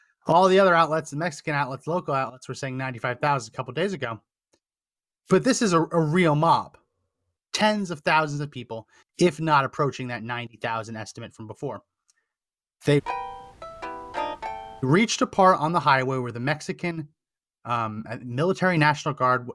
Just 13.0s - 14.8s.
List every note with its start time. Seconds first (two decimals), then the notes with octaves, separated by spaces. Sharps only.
13.06 A#4 B4 G5
13.62 E5
13.82 B3 E4 G4
14.14 F3 A#3 D4 D#4
14.42 A3 G5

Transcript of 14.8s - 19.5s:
reached a part on the highway where the Mexican um, uh, military, National Guard,